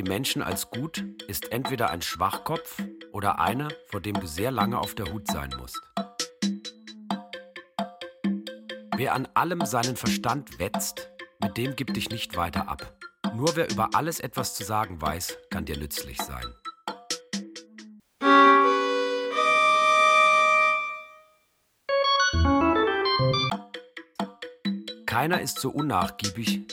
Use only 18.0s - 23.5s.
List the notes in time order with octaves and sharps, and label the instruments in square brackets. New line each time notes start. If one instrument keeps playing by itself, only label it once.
[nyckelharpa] C#4 G4
B4
D#5 D6
[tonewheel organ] C#5
C#6
F#6
E2
C#4
E4
A4
G4
C6
C3
D6